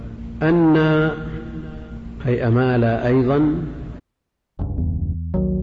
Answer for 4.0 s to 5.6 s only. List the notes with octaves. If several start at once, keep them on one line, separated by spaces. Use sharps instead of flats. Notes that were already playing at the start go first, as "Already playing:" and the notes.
F1 C#2 G2
E2
A#1 D#2 D#3 F#3